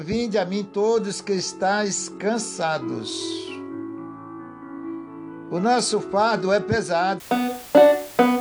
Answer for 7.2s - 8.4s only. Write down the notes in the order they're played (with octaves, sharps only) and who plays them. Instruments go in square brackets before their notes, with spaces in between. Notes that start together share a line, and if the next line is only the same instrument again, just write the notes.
[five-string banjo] B3
D4 F#4
B3